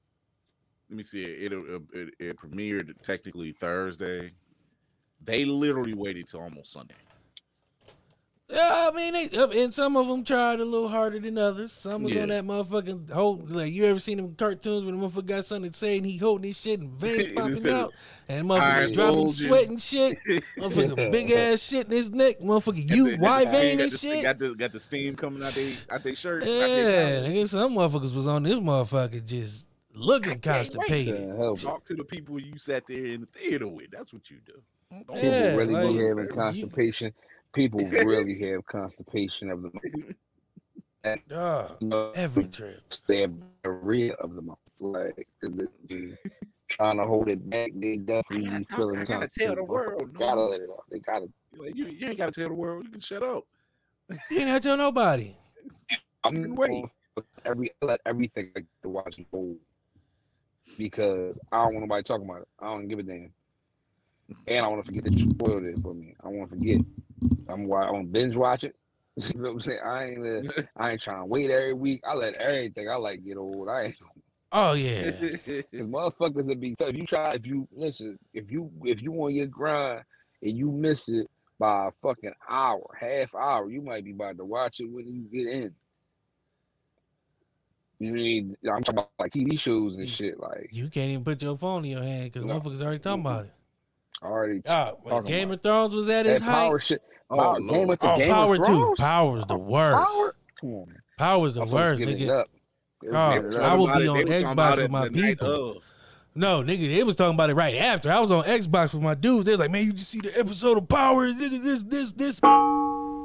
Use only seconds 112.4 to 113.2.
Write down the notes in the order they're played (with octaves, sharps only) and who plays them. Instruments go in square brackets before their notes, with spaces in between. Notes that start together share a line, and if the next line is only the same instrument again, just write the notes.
[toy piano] D4 A#4 G#5 C#6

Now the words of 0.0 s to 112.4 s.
Let me see. It it, it it premiered technically Thursday. They literally waited till almost Sunday. Yeah, I mean, they, uh, and some of them tried a little harder than others. Some was Yeah. on that motherfucking hold. Like you ever seen them cartoons when the motherfucker got something to say and he holding his shit and veins popping Instead out, and motherfucker dropping sweat and shit. Motherfucker big ass shit in his neck. Motherfucker you Y vein and shit. Got the got the steam coming out they out they shirt. Yeah, their nigga, some motherfuckers was on this motherfucker just looking constipated. Can't help it. Talk to the people you sat there in the theater with. That's what you do. Don't- People Yeah, really like, be having you- constipation. People really have constipation of the month. Dog, ah, You know, every trip. they have diarrhea of the month. Like the- the- trying to hold it back, they definitely be feeling I gotta tell the constipated. world, Gotta let it out. They gotta. Like, you, you ain't got to tell the world. You can shut up. You ain't had to tell nobody. I'm can wait. going for every let everything like to watch it whole because I don't want nobody talking about it. I don't give a damn, and I want to forget that you spoiled it for me. I want to forget. I'm why I want binge watch it. you know what I'm saying? I ain't uh, I ain't trying to wait every week. I let everything I like get old. I ain't Oh yeah. because motherfuckers would be tough. If you try, if you listen, if you if you on your grind and you miss it by a fucking hour, half hour, you might be about to watch it when you get in. You mean I'm talking about like TV shows and shit. Like You can't even put your phone in your hand because No. motherfuckers already talking about it. Already Oh, when Talking Game about of Thrones was at that its height. power shit. Oh, Power, Lord. Game of, Oh, Game Power of too. Thrones? Power's the worst. Power? Come on, man. Power's the Motherfuckers worst, nigga. up. Oh, I will be on they was talking Xbox with my people. No, nigga, they was talking about it right after. I was on Xbox with my dudes. They was like, man, you just see the episode of Power, nigga, this, this, this,